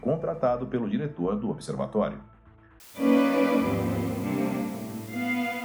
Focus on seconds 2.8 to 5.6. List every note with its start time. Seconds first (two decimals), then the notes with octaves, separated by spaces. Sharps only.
2.96 F#3 A#3 C#4 D#4 B4 D5
3.62 D#2 G#2 F3 B3 C4
4.18 C3 G3 A#3 D4
4.64 A2
5.12 B3 F5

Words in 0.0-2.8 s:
contratado pelo diretor do observatório.